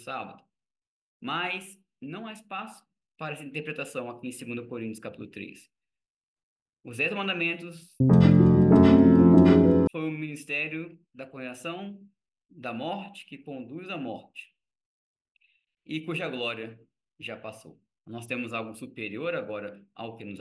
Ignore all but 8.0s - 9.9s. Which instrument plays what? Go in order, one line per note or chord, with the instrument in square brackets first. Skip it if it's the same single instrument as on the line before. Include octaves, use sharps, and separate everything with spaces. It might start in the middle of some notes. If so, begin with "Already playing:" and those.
Already playing: [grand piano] C3
[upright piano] F2 [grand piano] A3
[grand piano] D4
F#4
F#3
[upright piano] F#2 [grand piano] A3
[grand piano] C4
F3
F3
[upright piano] F#2 [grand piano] D#4
[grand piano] G#4
B4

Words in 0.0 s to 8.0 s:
sábado, mas não há espaço para essa interpretação aqui em 2 Coríntios capítulo 3. Os dez mandamentos